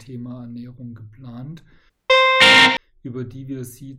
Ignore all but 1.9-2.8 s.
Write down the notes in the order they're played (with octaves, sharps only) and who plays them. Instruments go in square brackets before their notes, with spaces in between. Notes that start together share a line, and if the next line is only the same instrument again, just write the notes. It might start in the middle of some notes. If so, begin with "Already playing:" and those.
[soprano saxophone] C5
[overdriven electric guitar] C4 A#4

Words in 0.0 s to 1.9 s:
Thema Ernährung geplant,